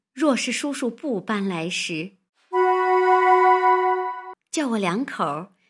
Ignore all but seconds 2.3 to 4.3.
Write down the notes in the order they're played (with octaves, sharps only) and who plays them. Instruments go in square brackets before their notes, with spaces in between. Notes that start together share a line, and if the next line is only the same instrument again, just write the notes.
[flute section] F#4 B5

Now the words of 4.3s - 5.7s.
叫我两口